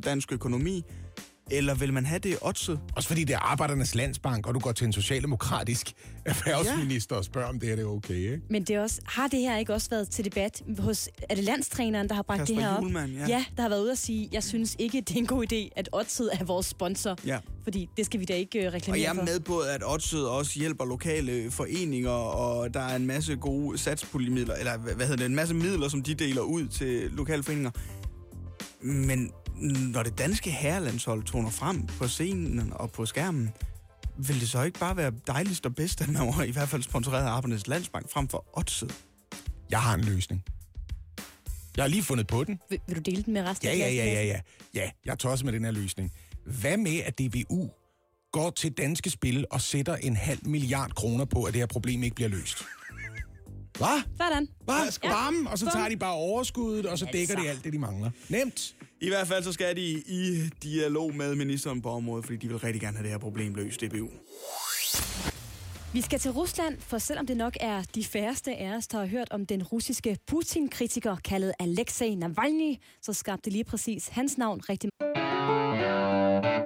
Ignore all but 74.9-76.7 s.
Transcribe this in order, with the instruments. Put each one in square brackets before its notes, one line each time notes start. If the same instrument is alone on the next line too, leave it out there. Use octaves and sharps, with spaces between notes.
[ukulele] D4
[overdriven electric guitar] C#3 [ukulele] E4
[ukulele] F#4
A4
[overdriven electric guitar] A2
[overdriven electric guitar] G2 [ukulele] F#4
[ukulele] D4
[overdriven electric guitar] A2 [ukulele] D4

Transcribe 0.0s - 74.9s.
dansk økonomi, eller vil man have det oddset? Også fordi det er Arbejdernes Landsbank, og du går til en socialdemokratisk erhvervsminister og spørger, om det her det er okay, ikke? Men det er også, har det her ikke også været til debat hos... Er det landstræneren, der har bragt Kasper det her op? Hjulmand, ja. ja, der har været ude at sige, jeg synes ikke, det er en god idé, at Odset er vores sponsor. Ja. Fordi det skal vi da ikke øh, Og reklamere jeg er med på, at Odset også hjælper lokale foreninger, og der er en masse gode satspuljemidler, eller hvad hedder det, en masse midler, som de deler ud til lokale foreninger. Men når det danske herrelandshold toner frem på scenen og på skærmen, vil det så ikke bare være dejligst og bedst, at man var i hvert fald sponsoreret af Arbejdernes Landsbank frem for Odset? Jeg har en løsning. Jeg har lige fundet på den. Vil, vil du dele den med resten Ja, af ja, ja, ja, ja. Ja, jeg tager også med den her løsning. Hvad med, at DBU går til danske spil og sætter en halv milliard kroner på, at det her problem ikke bliver løst? Hvad? Sådan. Hvad? Bam! Og så tager de bare overskuddet, og så dækker de alt det, de mangler. Nemt. I hvert fald så skal de i dialog med ministeren på området, fordi de vil rigtig gerne have det her problem løst, DBU. Vi skal til Rusland, for selvom det nok er de færreste af os, der har hørt om den russiske Putin-kritiker kaldet Alexei Navalny, så skabte lige præcis hans navn rigtig